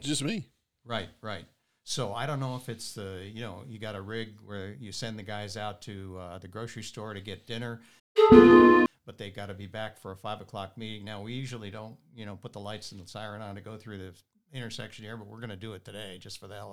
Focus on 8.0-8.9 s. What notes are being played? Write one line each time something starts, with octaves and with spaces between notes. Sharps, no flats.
G#4 A4
B3 F4 G#4
D#4
D#4